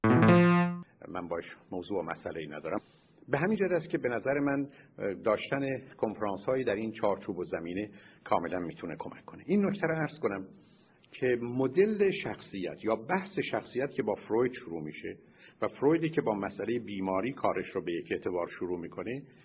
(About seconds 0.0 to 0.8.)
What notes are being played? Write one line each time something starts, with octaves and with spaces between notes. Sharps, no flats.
A2
B2
E3
A2
F3